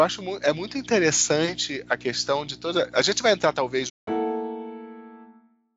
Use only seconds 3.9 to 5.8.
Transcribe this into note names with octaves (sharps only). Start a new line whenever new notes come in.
A3 A#3 E4 A4 F#5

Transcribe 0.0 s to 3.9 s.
acho é muito interessante a questão de toda. A gente vai entrar talvez